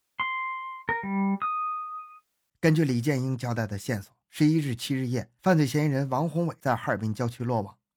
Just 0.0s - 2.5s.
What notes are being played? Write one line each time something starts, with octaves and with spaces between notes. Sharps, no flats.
C6
A#4
G3
D#6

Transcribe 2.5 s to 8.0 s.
根据李建英交代的线索，十一日七日夜，犯罪嫌疑人王宏伟在哈尔滨郊区落网，